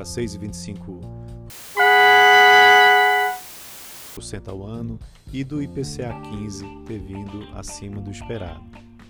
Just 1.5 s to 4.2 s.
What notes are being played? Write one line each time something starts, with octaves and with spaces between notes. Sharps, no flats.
G#4 F#5 B5